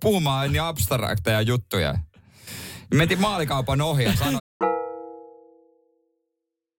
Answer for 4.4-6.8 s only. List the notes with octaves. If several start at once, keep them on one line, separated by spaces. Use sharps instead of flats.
E4 A#4 B4 F5 G#5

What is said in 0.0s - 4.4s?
puhumaan niin abstrakteja juttuja. Mentiin maalikaupan ohi ja sanoi,